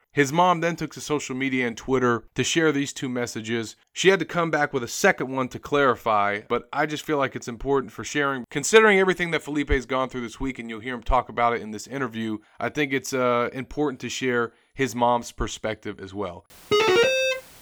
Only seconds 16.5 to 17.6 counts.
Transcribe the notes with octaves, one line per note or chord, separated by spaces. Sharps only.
G#4
A4
F#4
A#4
C5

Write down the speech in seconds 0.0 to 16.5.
His mom then took to social media and Twitter to share these two messages. She had to come back with a second one to clarify, but I just feel like it's important for sharing. Considering everything that Felipe's gone through this week, and you'll hear him talk about it in this interview, I think it's uh, important to share his mom's perspective as well.